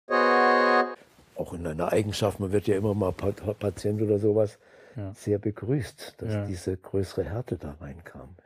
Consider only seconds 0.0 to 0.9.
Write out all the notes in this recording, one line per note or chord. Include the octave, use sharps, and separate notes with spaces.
B3 F#4 G#4 C5 C#5 D#5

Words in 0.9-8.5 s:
auch in einer Eigenschaft, man wird ja immer mal Patient oder sowas, ja. sehr begrüßt, dass ja. diese größere Härte da reinkam.